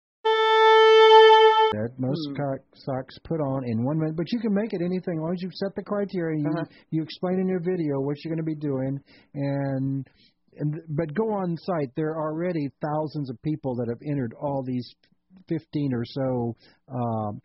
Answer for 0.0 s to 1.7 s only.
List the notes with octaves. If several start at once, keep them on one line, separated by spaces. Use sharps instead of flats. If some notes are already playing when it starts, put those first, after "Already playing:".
A4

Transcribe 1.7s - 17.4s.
that. Most hmm. socks put on in one minute, but you can make it anything as long as you set the criteria. You uh-huh. you explain in your video what you're going to be doing, and and but go on site. There are already thousands of people that have entered all these 15 or so um,